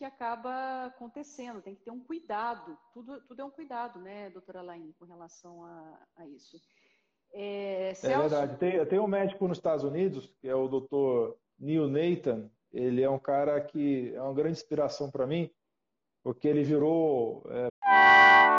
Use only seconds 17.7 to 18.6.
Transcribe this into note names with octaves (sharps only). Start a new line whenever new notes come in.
A3 D4 F#4 G5 B5